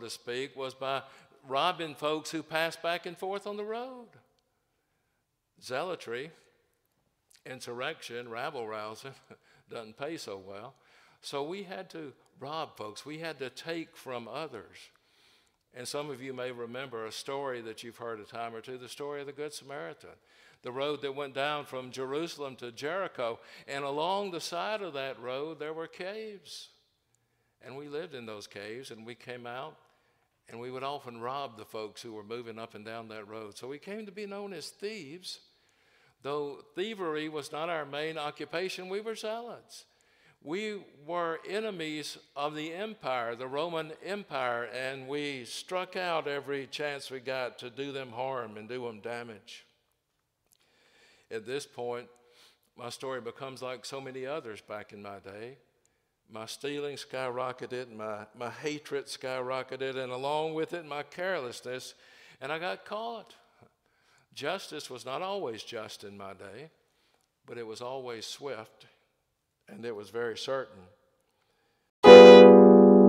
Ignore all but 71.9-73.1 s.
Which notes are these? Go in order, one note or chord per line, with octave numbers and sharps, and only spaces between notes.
G3 B3 F4 G#4 B4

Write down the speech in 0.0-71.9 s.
to speak, was by robbing folks who passed back and forth on the road. Zealotry, insurrection, rabble rousing doesn't pay so well. So we had to rob folks, we had to take from others. And some of you may remember a story that you've heard a time or two the story of the Good Samaritan, the road that went down from Jerusalem to Jericho. And along the side of that road, there were caves. And we lived in those caves, and we came out, and we would often rob the folks who were moving up and down that road. So we came to be known as thieves. Though thievery was not our main occupation, we were zealots. We were enemies of the empire, the Roman Empire, and we struck out every chance we got to do them harm and do them damage. At this point, my story becomes like so many others back in my day. My stealing skyrocketed, my, my hatred skyrocketed, and along with it, my carelessness, and I got caught. Justice was not always just in my day, but it was always swift and it was very certain.